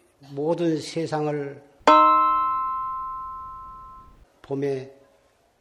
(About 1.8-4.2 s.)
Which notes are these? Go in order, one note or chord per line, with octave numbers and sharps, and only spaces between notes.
D#4 C6 E6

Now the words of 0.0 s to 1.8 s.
모든 세상을